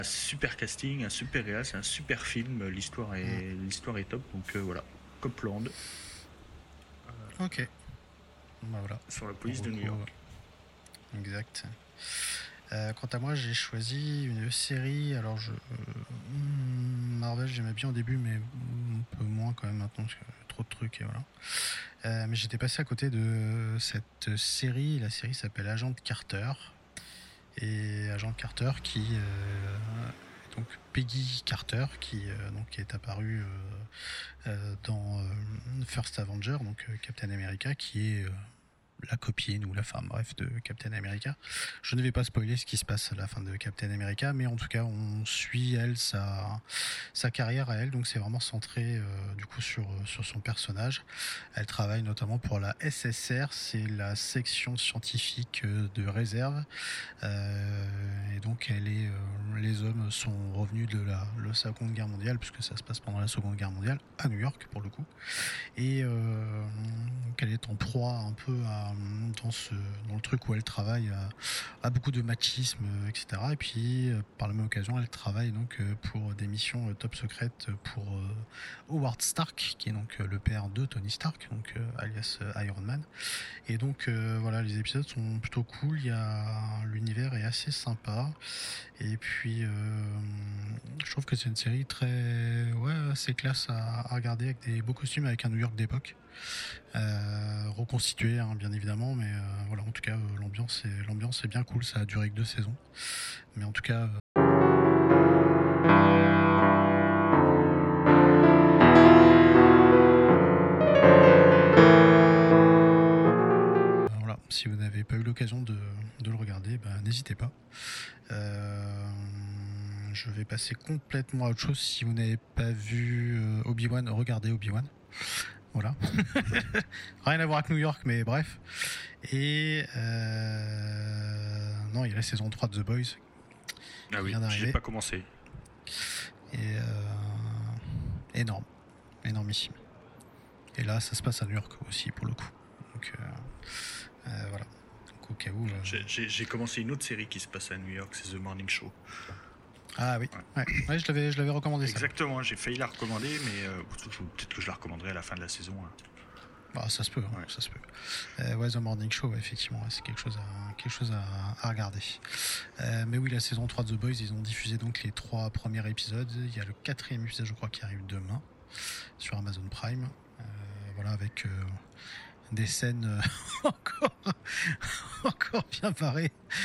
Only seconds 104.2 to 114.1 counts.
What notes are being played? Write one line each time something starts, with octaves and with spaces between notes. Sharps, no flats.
F#2 C#3 E3 G4
F#4
E4
F#2 C#3 E3 F4
G2 E3
G2 E3 E4
F2 D3 F3 D#4
F2 D3 F3 D4
E4
E2 B2 E4
E4
F4
F4
E2 B2 F#4
F4
F#4
B4
F#2 D3 F3
D#5
D5
C#5
F#2 D3 F3 C5
C5
B4
B4
A4
A2 E3 A#4
A2 E3
A#2 F3 G#4
F#4
G4
G4